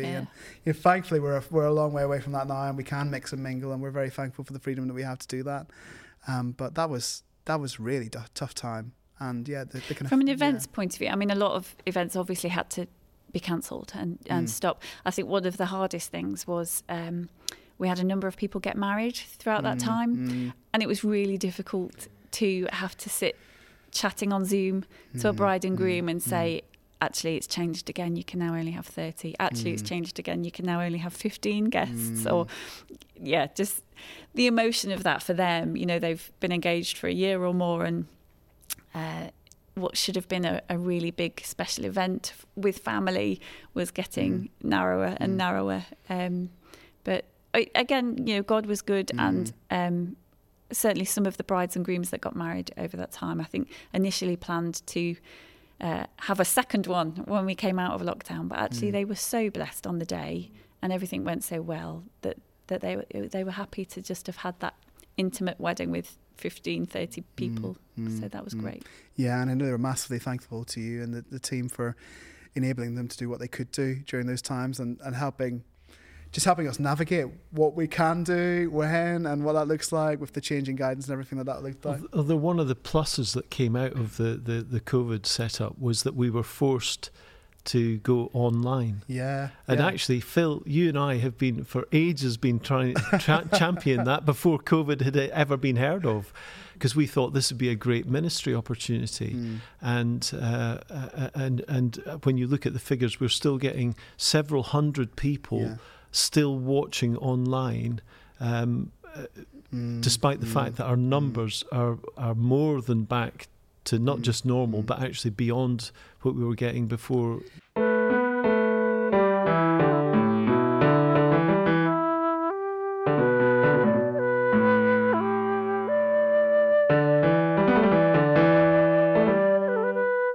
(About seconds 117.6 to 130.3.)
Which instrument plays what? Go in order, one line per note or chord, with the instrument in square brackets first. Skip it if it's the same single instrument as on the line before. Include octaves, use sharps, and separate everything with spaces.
[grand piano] A3 [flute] B4
[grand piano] B3
[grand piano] A3 [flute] B4
[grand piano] G3 [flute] G4
[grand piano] E3 [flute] E4
[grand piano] D3 [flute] G4
[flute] E4
G4
[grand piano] A2
[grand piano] B2 [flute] E4
[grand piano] D3
D3
E3
G3
E3
[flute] E4
G4
[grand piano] D3
[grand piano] B2 [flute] B4
[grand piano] B2
D3
B2
[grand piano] A2 [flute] D5
[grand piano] B2
[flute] D5
B4
[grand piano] A2
[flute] E4
G4
D5
[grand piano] D3
E3
G3
B3
A3
G3
[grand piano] E3 [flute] D5
[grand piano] D3
E3
A3
[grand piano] G3 [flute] D5
[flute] D5
B4
A4
B4
B4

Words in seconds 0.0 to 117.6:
Yeah. And you know, thankfully, we're a, we're a long way away from that now, and we can mix and mingle, and we're very thankful for the freedom that we have to do that. Um, but that was that was really a tough time, and yeah, the, the kind of From an yeah. events point of view, I mean, a lot of events obviously had to be cancelled and, and Mm. stop. I think one of the hardest things was um, we had a number of people get married throughout that Mm, time, mm, and it was really difficult to have to sit chatting on Zoom to a mm, bride and mm, groom and mm. say, actually, it's changed again. You can now only have 30. Actually, it's Mm. changed again. You can now only have 15 guests. Mm. Or, yeah, just the emotion of that for them. You know, they've been engaged for a year or more and uh, what should have been a, a really big special event with family was getting narrower and Mm. narrower. Um, but again, you know, God was good, Mm. and um, certainly some of the brides and grooms that got married over that time, I think, initially planned to. Uh, have a second one when we came out of lockdown, but actually Mm. they were so blessed on the day, and everything went so well that that they were- they were happy to just have had that intimate wedding with 15, 30 people. mm, so that was mm. great. Yeah, and I know they were massively thankful to you and the, the team for enabling them to do what they could do during those times and, and helping just helping us navigate what we can do, when and what that looks like with the changing guidance and everything that that looked like. Although one of the pluses that came out of the, the, the COVID setup was that we were forced to go online. Yeah. And yeah. actually, Phil, you and I have been for ages been trying to tra- champion that before COVID had ever been heard of, because we thought this would be a great ministry opportunity. Mm. And uh, uh, and and when you look at the figures, we're still getting several hundred people Yeah. Still watching online. Um, uh, Mm, despite the mm, fact that our numbers are are more than back to not Mm, just normal, mm. but actually beyond what we were getting before